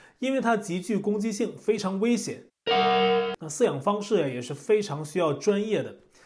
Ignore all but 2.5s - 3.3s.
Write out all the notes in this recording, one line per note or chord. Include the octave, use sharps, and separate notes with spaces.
A#4 F#5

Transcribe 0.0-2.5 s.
因为它极具攻击性，非常危险。